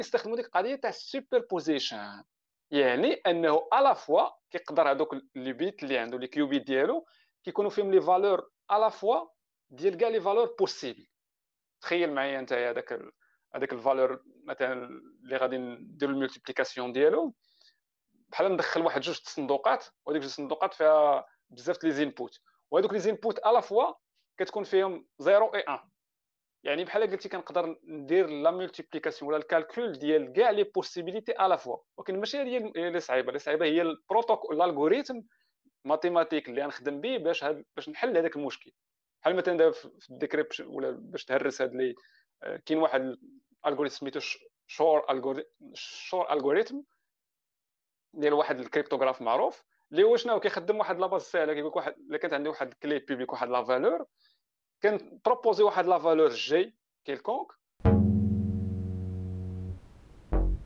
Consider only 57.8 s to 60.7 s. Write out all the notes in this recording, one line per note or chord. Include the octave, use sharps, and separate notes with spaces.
F#2 A2 C#3 G#3
F#1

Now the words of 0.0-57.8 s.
كيستخدموا ديك القضية تاع ال superposition يعني أنه à la fois كيقدر هذوك les bits اللي عنده les qubits ديالو كيكونوا فيهم les valeurs à la fois ديال كاع les valeurs possibles تخيل معايا أنت هذاك هذاك ال valeur مثلا اللي غادي نديرو ال multiplication ديالو. بحال ندخل واحد جوج الصندوقات وهذيك جوج الصندوقات فيها بزاف les inputs وهذوك les inputs à la fois كتكون فيهم 0 اي 1 يعني بحال قلتي كنقدر ندير la multiplication ولا ال calcul ديال كاع les possibilités à la fois ولكن ماشي هي اللي صعيبه اللي صعيبه هي البروتوكول ال algorithm mathématique اللي غنخدم به باش هاد باش نحل هذاك المشكل. بحال مثلا دابا في ال decryption ولا باش تهرس هاد لي آه، كاين واحد ال algorithm سميتو Shor algorithm ديال واحد ال cryptographe معروف اللي هو شنو كيخدم واحد la base ساهله كيقول لك واحد الا كانت عندي واحد ال clé publique واحد la valeur كن proposer واحد la valeur g quelconque